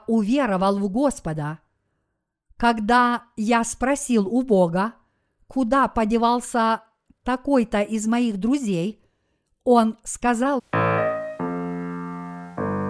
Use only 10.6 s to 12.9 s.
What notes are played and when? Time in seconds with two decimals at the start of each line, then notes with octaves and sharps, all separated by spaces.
10.73 A1
10.98 D#5
11.39 F2
12.57 G1